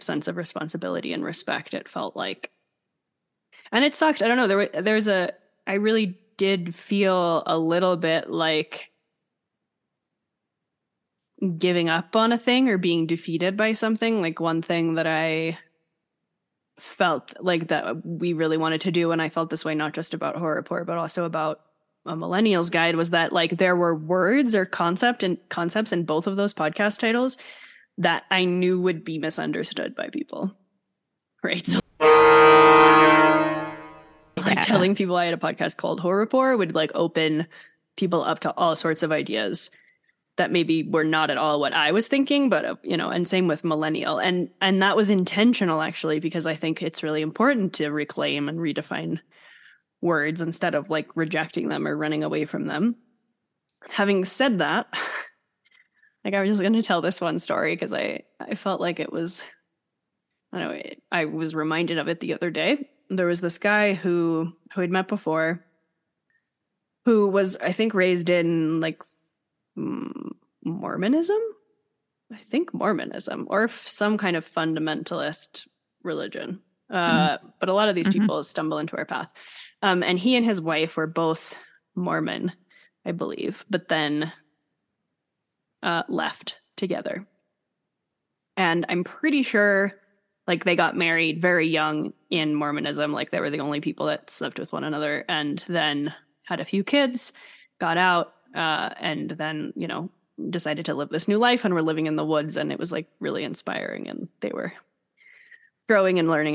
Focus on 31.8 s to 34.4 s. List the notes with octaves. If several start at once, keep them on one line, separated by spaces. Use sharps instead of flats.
A2 D#3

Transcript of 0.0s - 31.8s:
of sense of responsibility and respect, it felt like, and it sucked. I don't know. There, there's a, I really did feel a little bit like giving up on a thing or being defeated by something. Like one thing that I felt like that we really wanted to do, and I felt this way not just about Whore Rapport, but also about a millennials guide was that like there were words or concept and concepts in both of those podcast titles that I knew would be misunderstood by people. Right. So